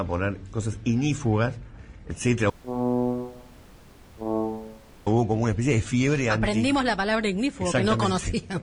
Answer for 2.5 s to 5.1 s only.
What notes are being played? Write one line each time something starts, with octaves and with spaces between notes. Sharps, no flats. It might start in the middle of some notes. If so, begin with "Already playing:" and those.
B2
A2